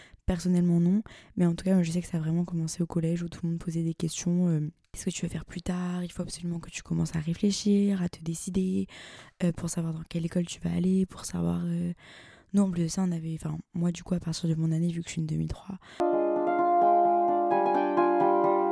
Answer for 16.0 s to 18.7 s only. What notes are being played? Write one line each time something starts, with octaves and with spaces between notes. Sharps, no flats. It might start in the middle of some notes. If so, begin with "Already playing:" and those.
Already playing: D4 F4 D#5 F5
G#3
D4
F5
F4
G#3 G5
G#3
D4
G3 G#5
G#5
D4 G5
F4 G#5
G3 G5
G3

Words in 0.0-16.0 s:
Personnellement, non. Mais en tout cas, je sais que ça a vraiment commencé au collège où tout le monde posait des questions. Qu'est-ce que tu veux faire plus tard? Il faut absolument que tu commences à réfléchir, à te décider, pour savoir dans quelle école tu vas aller, pour savoir... Nous, en plus de ça, on avait... Enfin, moi, du coup, à partir de mon année, vu que je suis une 2003,